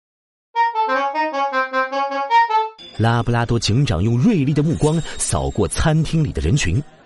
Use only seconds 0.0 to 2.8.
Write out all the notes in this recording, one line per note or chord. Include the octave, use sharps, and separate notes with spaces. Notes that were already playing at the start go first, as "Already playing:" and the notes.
A#4
A4
C4
C#4
D#4
C#4
C4
C4
C#4
C#4
A#4
A4